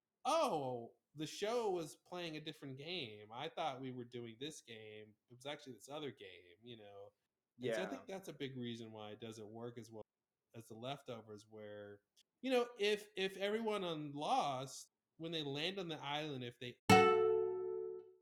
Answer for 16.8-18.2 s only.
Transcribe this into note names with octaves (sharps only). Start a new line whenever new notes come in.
F#4 A4